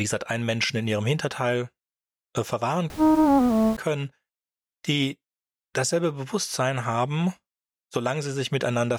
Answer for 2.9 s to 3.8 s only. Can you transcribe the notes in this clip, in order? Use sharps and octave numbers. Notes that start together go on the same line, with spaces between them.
D#4
D#4
C#4
B3
A3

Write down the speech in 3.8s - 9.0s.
können, die dasselbe Bewusstsein haben, solange sie sich miteinander